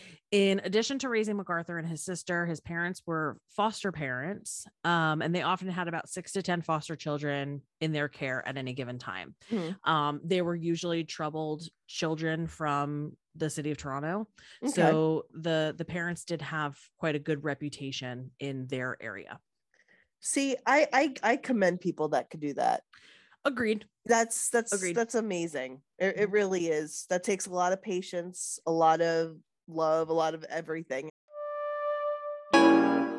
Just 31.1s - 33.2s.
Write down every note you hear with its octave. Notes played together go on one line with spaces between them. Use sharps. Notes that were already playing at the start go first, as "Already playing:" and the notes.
D5
C#3 G3 A#3 E4 C#5 G#5